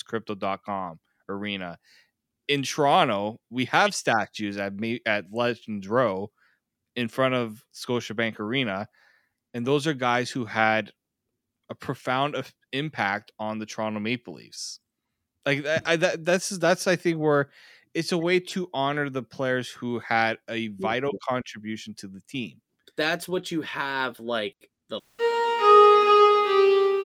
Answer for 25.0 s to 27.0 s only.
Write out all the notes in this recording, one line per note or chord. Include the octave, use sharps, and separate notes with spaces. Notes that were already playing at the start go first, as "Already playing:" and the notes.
A#4
G#4
G#4
G4